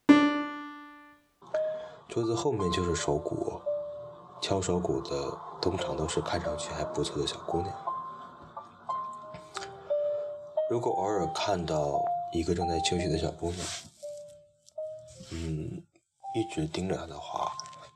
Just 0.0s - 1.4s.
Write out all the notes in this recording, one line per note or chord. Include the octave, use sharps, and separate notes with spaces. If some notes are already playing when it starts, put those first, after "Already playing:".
D4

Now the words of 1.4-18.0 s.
桌子后面就是手鼓，敲手鼓的通常都是看上去还不错的小姑娘。如果偶尔看到一个正在休息的小姑娘，嗯，一直盯着她的话，